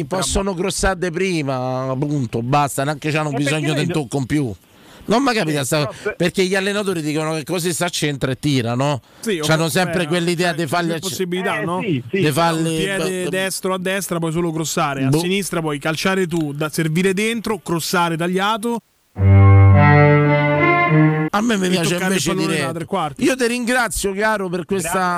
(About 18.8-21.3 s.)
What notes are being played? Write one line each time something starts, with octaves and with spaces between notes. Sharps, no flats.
G2
D3
D4
F4
D#3